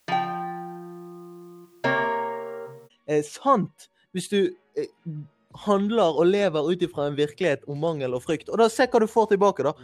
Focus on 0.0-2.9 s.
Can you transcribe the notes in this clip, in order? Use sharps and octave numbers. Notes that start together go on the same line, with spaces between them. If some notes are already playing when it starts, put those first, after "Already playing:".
F3 G5
C3 A#3 A#4 C#5